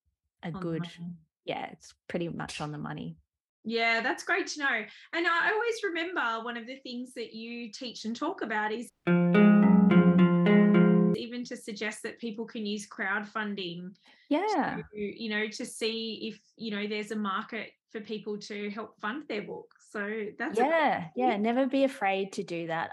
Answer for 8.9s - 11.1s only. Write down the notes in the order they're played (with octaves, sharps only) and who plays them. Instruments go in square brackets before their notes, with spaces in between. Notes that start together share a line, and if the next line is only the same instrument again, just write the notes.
[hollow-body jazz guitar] F3
G#3
F#2
F3
F3
G#3
F3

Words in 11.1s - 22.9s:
even to suggest that people can use crowdfunding. Yeah. To, you know, to see if, you know, there's a market for people to help fund their book. So that's Yeah, yeah. Never be afraid to do that.